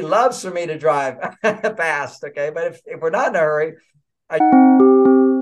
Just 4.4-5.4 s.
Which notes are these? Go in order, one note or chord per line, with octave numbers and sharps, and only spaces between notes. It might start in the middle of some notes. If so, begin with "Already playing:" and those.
Already playing: D#4 F#5
C4
G4
C4